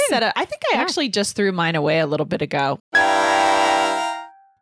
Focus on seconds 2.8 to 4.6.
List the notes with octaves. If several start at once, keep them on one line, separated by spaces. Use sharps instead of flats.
G2 E4 F5 G5 A#5 G#6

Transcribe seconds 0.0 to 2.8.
setup. I think I Yeah. actually just threw mine away a little bit ago.